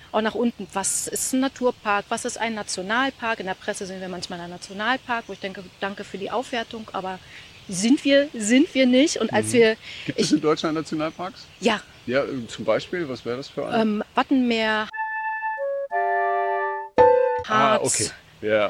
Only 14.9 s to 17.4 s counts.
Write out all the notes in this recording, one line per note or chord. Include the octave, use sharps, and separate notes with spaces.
A5
C#5
G4 D5 F5 A5
B4 C5 A5